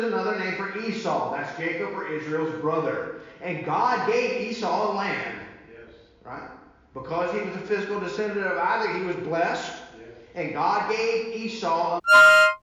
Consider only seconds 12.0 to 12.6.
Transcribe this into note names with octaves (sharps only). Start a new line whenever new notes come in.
D#5 C6 F6